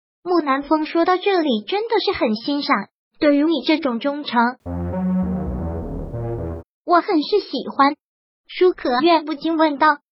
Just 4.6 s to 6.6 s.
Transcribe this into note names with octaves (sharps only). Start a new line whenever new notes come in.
F2
F#3
D#2
B1
E2
D#1
A#2
E2